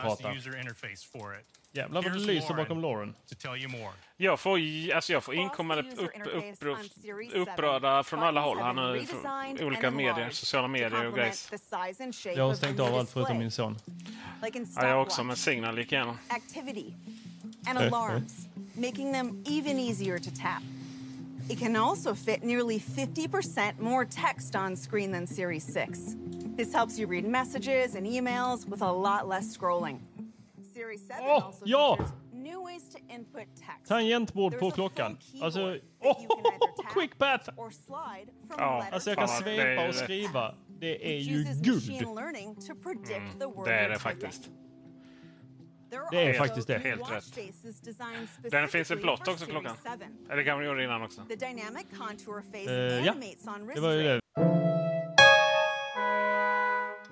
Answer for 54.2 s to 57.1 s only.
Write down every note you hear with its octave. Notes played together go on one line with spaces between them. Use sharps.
D3 E3 F3 E5
C#5 D#5 G#5 A5 D#6
G#3 B4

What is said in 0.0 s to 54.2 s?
optimized prata. the user interface for it. Jävlar vad det lyser bakom Lauren. To tell you more. Jag får, alltså jag får inkommande upp, upp, upp, upprörda från alla håll nu. Från olika medier, sociala medier och grejs. Jag har stängt av allt förutom min son. Ja, jag också, men Signal gick igenom. activity, and alarms, making them even easier to tap. It can also fit nearly 50% more text on screen than Series 6. This helps you read messages and emails with a lot less scrolling. Series 7 Åh, also ja! features new ways to input text. Tangentbord på klockan. Alltså, tap quick path! or slide from Ja, Alltså jag kan svepa och skriva. Det är ju guld. word Det är det faktiskt. Det är faktiskt det. Helt rätt. Den finns i blått också klockan. 7. Eller kan vi göra det innan också? Eh, ja. Det var ju det